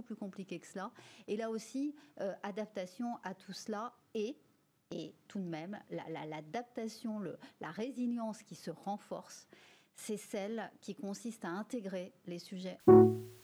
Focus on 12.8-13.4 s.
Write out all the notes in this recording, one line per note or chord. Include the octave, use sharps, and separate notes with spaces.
A2 F#4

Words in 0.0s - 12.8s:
plus compliqué que cela. Et là aussi, adaptation à tout cela et et tout de même, l'adaptation, la résilience qui se renforce, c'est celle qui consiste à intégrer les sujets